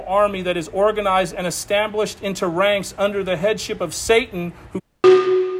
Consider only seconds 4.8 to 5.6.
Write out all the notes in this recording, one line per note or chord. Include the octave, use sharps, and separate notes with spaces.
F#4